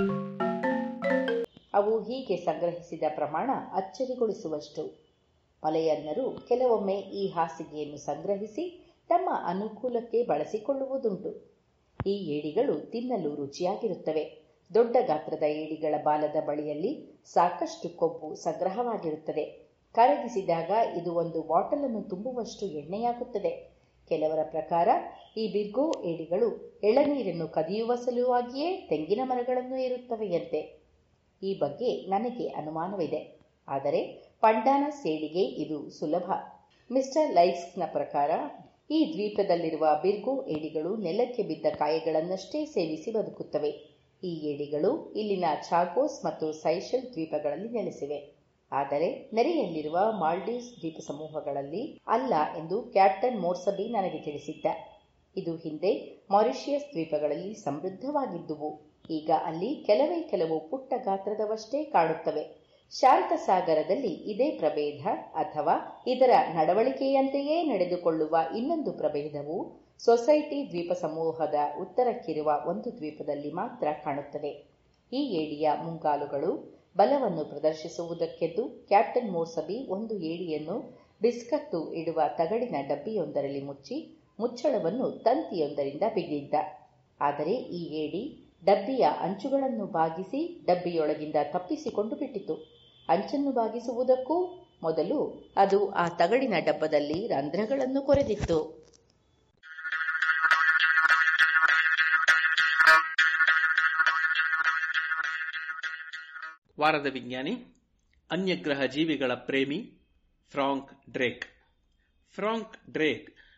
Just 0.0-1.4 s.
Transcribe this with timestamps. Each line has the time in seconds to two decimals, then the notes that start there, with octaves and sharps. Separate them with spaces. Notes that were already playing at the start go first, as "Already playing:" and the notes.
Already playing: G3 G4
0.09 D3
0.40 F#3 A#3 F#4
0.63 C4 C5
0.71 A#3
1.02 F#3 C#5
1.10 C4 C5
1.28 A#4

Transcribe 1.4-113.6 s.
ಅವು ಹೀಗೆ ಸಂಗ್ರಹಿಸಿದ ಪ್ರಮಾಣ ಅಚ್ಚರಿಗೊಳಿಸುವಷ್ಟು. ಮಲೆಯನ್ನರು ಕೆಲವೊಮ್ಮೆ ಈ ಹಾಸಿಗೆಯನ್ನು ಸಂಗ್ರಹಿಸಿ ತಮ್ಮ ಅನುಕೂಲಕ್ಕೆ ಬಳಸಿಕೊಳ್ಳುವುದುಂಟು. ಈ ಏಡಿಗಳು ತಿನ್ನಲು ರುಚಿಯಾಗಿರುತ್ತವೆ. ದೊಡ್ಡ ಗಾತ್ರದ ಏಡಿಗಳ ಬಾಲದ ಬಳಿಯಲ್ಲಿ ಸಾಕಷ್ಟು ಕೊಬ್ಬು ಸಂಗ್ರಹವಾಗಿರುತ್ತದೆ. ಕರಗಿಸಿದಾಗ ಇದು ಒಂದು ಬಾಟಲನ್ನು ತುಂಬುವಷ್ಟು ಎಣ್ಣೆಯಾಗುತ್ತದೆ. ಕೆಲವರ ಪ್ರಕಾರ, ಈ ಬಿರ್ಗೋ ಏಡಿಗಳು ಎಳನೀರನ್ನು ಕದಿಯುವ ಸಲುವಾಗಿಯೇ ತೆಂಗಿನ ಮರಗಳನ್ನು ಏರುತ್ತವೆಯಂತೆ. ಈ ಬಗ್ಗೆ ನನಗೆ ಅನುಮಾನವಿದೆ. ಆದರೆ ಪಂಡಾನ ಸೇಡಿಗೆ ಇದು ಸುಲಭ. ಮಿಸ್ಟರ್ ಲೈಕ್ಸ್ನ ಪ್ರಕಾರ, ಈ ದ್ವೀಪದಲ್ಲಿರುವ ಬಿರ್ಗೋ ಏಡಿಗಳು ನೆಲಕ್ಕೆ ಬಿದ್ದ ಕಾಯಿಗಳನ್ನಷ್ಟೇ ಸೇವಿಸಿ ಬದುಕುತ್ತವೆ. ಈ ಏಡಿಗಳು ಇಲ್ಲಿನ ಚಾಕೋಸ್ ಮತ್ತು ಸೈಶಲ್ ದ್ವೀಪಗಳಲ್ಲಿ ನೆಲೆಸಿವೆ. ಆದರೆ ನೆರೆಯಲ್ಲಿರುವ ಮಾಲ್ಡೀವ್ಸ್ ದ್ವೀಪ ಸಮೂಹಗಳಲ್ಲಿ ಅಲ್ಲ ಎಂದು ಕ್ಯಾಪ್ಟನ್ ಮೋರ್ಸಬಿ ನನಗೆ ತಿಳಿಸಿದ್ದ. ಇದು ಹಿಂದೆ ಮಾರಿಷಿಯಸ್ ದ್ವೀಪಗಳಲ್ಲಿ ಸಮೃದ್ಧವಾಗಿದ್ದುವು. ಈಗ ಅಲ್ಲಿ ಕೆಲವೇ ಕೆಲವು ಪುಟ್ಟ ಗಾತ್ರದವಷ್ಟೇ ಕಾಣುತ್ತವೆ ಶಾಂತ ಸಾಗರದಲ್ಲಿ ಇದೇ ಪ್ರಭೇದ ಅಥವಾ ಇದರ ನಡವಳಿಕೆಯಂತೆಯೇ ನಡೆದುಕೊಳ್ಳುವ ಇನ್ನೊಂದು ಪ್ರಭೇದವು ಸೊಸೈಟಿ ದ್ವೀಪ ಸಮೂಹದ ಉತ್ತರಕ್ಕಿರುವ ಒಂದು ದ್ವೀಪದಲ್ಲಿ ಮಾತ್ರ ಕಾಣುತ್ತದೆ. ಈ ಏಡಿಯ ಮುಂಗಾಲುಗಳು ಬಲವನ್ನು ಪ್ರದರ್ಶಿಸುವುದಕ್ಕೆದ್ದು ಕ್ಯಾಪ್ಟನ್ ಮೋರ್ಸಬಿ ಒಂದು ಏಡಿಯನ್ನು ಬಿಸ್ಕತ್ತು ಇಡುವ ತಗಡಿನ ಡಬ್ಬಿಯೊಂದರಲ್ಲಿ ಮುಚ್ಚಿ ಮುಚ್ಚಳವನ್ನು ತಂತಿಯೊಂದರಿಂದ ಬಿಗಿದ್ದ ಆದರೆ ಈ ಏಡಿ ಡಬ್ಬಿಯ ಅಂಚುಗಳನ್ನು ಬಾಗಿಸಿ ಡಬ್ಬಿಯೊಳಗಿಂದ ತಪ್ಪಿಸಿಕೊಂಡು ಬಿಟ್ಟಿತು. ಅಂಚನ್ನು ಬಾಗಿಸುವುದಕ್ಕೂ ಮೊದಲು ಅದು ಆ ತಗಡಿನ ಡಬ್ಬದಲ್ಲಿ ರಂಧ್ರಗಳನ್ನು ಕೊರೆದಿತ್ತು. ವಾರದ ವಿಜ್ಞಾನಿ, ಅನ್ಯಗ್ರಹ ಜೀವಿಗಳ ಪ್ರೇಮಿ Frank Drake. Frank Drake,